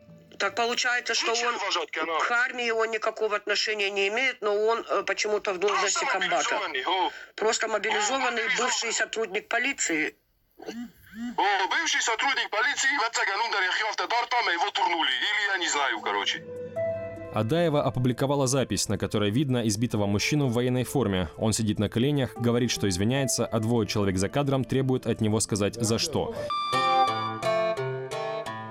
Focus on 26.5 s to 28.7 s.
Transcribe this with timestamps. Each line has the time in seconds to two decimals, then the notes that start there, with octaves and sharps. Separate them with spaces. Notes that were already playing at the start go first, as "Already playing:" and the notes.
Already playing: D6
26.73 F3 C4 G4
27.08 A2
27.43 F3 A3
27.77 C3
28.11 D#3 A3
28.46 A2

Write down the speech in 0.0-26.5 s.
Так получается, что он к армии он никакого отношения не имеет, но он э, почему-то в должности комбата. Просто мобилизованный бывший сотрудник полиции. О, бывший сотрудник полиции в Ацаганундаре Хьофтадар там его турнули. Или я не знаю, короче. Адаева опубликовала запись, на которой видно избитого мужчину в военной форме. Он сидит на коленях, говорит, что извиняется, а двое человек за кадром требуют от него сказать «за что».